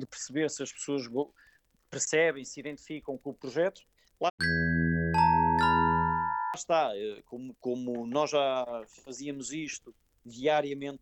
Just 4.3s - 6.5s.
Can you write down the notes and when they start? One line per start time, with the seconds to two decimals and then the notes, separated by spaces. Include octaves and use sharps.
4.41 E2 G6 G#6 B6
5.14 A5 A#5
5.59 B5 F6 A6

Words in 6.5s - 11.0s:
está, uh, como, como nós já fazíamos isto diariamente